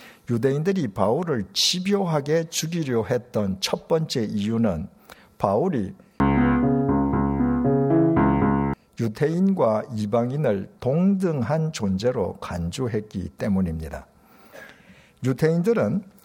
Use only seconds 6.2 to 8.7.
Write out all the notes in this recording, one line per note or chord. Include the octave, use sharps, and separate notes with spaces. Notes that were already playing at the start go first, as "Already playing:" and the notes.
Already playing: C#2
B3
C#3
C#2
C#2
B3
C#3
E3
C#2
C#2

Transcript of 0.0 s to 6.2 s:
유대인들이 바울을 집요하게 죽이려 했던 첫 번째 이유는 바울이